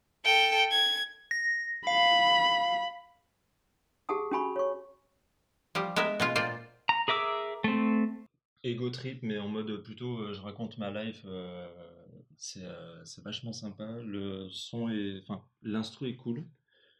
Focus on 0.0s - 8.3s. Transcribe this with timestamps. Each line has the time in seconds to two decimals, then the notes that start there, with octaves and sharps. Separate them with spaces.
0.25 A4 G5
0.71 G#6
1.31 A#6
1.87 F5 B5
4.09 G4 G#4 F#5 A5 D#6
4.31 C#4 F#4 G#5 B5 C#6
4.56 C#5 C#6
5.75 F3 G3 G4
5.96 G#3 B3 A#4 E5
6.20 B2 G#3 F4
6.35 A#2 F4 C5 D5
6.89 A#5
7.08 G#4 A#4 E5 D6 E6
7.64 A3 C4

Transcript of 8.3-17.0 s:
ego trip, mais en mode plutôt euh, je raconte ma life. c'est vachement sympa. Le son est. Enfin, l'instru est cool.